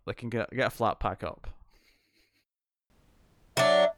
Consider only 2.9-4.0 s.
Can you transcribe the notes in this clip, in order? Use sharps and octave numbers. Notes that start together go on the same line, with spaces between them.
F#3 D4 E5